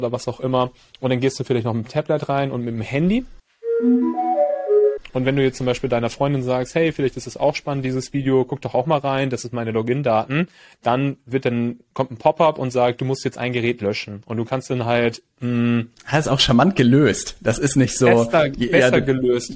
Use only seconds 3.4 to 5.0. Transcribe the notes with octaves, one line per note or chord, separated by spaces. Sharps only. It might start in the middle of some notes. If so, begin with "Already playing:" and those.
A#4
B3
E4
F#5
D5
C#5
G#4
C#5